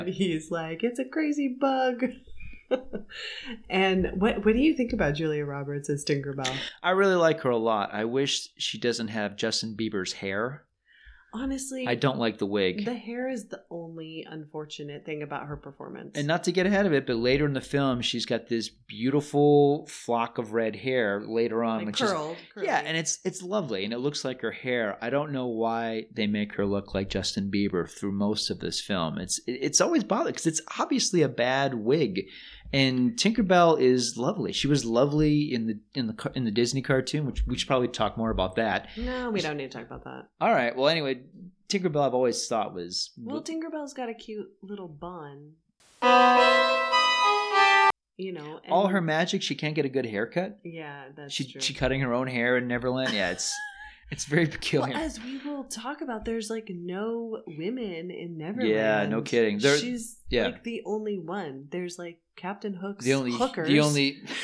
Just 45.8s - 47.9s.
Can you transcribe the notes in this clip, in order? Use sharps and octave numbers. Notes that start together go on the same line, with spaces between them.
B3 C5
C5 E5
B5 D#6
G#4
G4 A5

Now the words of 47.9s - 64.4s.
you know. And, all her magic. She can't get a good haircut. Yeah, that's She true. she cutting her own hair in Neverland. Yeah, it's it's very peculiar. Well, as we will talk about, there's like no women in Neverland. Yeah, no kidding. There- She's yeah. like the only one. There's like Captain Hook's the only hookers, the only